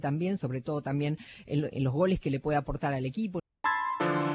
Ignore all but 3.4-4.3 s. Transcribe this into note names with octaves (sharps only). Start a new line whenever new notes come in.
A5 B5 C6 E6 G#6 A6
D3 E3 F3 D4 F4 A4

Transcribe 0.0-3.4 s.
también, sobre todo también en, lo- en los goles que le puede aportar al equipo,